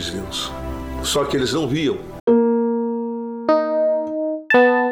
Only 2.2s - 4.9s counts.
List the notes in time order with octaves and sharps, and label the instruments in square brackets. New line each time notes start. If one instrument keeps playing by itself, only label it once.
[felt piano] A#3
[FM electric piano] D#4
B3 A5